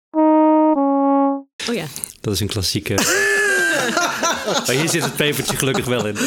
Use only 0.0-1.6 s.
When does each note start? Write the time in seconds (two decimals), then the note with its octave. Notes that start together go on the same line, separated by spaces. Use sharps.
0.16 D#4
0.76 C#4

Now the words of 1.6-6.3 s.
oh ja. Dat is een klassieke... maar hier zit het pepertje gelukkig wel in.